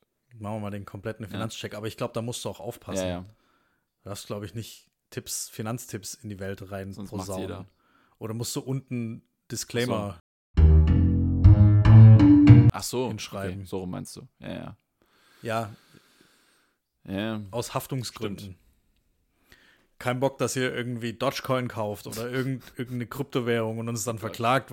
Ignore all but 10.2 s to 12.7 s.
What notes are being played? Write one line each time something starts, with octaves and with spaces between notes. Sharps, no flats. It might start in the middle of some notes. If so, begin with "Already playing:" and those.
D#2
F1
G#2
A2
D4
A#2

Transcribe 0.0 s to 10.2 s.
Machen wir mal den kompletten Finanzcheck. Aber ich glaube, da musst du auch aufpassen. Ja, ja. Du darfst, glaube ich, nicht Tipps, Finanztipps in die Welt rein Sonst macht's jeder. Oder musst du unten Disclaimer so.